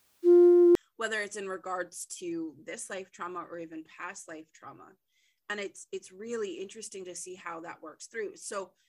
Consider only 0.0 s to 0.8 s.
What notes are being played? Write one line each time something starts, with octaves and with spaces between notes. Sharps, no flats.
F4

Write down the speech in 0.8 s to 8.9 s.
whether it's in regards to this life trauma or even past life trauma. And it's it's really interesting to see how that works through. So